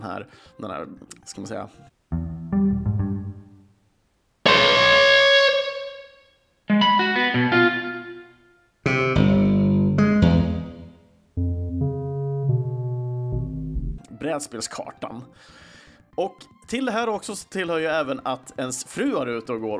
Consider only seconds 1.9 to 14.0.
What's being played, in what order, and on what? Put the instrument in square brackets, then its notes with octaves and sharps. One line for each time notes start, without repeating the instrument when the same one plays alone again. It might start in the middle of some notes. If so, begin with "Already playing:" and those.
[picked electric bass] E2
G3
E1
G#2
G2
[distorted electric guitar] C#5 C6
[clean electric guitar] G#3
B5
F#4
B3
B2
F4
[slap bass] C3
G1
G#3
E2
[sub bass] F2
C#3
B2
G#1
F1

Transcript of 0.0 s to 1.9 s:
här, den här, ska man säga,